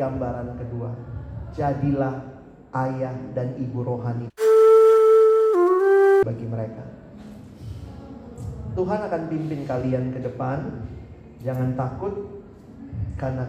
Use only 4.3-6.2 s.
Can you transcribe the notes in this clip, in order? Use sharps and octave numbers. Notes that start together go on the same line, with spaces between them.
A4
F4
F#4
G4